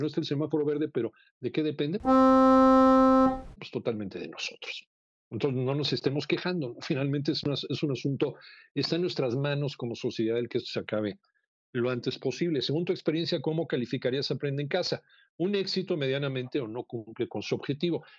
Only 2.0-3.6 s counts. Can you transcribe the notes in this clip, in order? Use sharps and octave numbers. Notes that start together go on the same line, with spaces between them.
C4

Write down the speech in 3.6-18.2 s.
Pues totalmente de nosotros. Entonces no nos estemos quejando. Finalmente es, es un asunto, está en nuestras manos como sociedad el que esto se acabe lo antes posible. Según tu experiencia, ¿cómo calificarías Aprende en Casa? ¿Un éxito medianamente o no cumple con su objetivo?